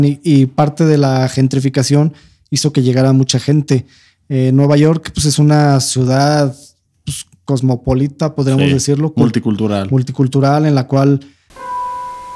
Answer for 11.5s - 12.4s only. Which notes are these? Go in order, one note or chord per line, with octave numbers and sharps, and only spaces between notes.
B4 C5